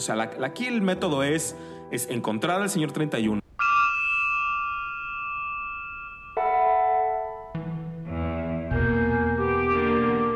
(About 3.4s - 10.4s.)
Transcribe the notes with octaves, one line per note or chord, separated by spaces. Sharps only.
D6 F6 D#7 E7
A4 E5 F#5 A5 B5
E3
E2
E2 B2 A#3 G#5 G6
B3 G4 D6
D3 A#3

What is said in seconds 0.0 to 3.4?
O sea, la- la- aquí el método es, es encontrar al señor 31,